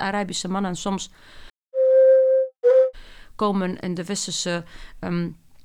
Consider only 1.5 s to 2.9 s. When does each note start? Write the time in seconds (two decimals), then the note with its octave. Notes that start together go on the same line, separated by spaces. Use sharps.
1.74 C5
2.63 B4
2.70 C5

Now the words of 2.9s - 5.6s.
komen in de westerse um,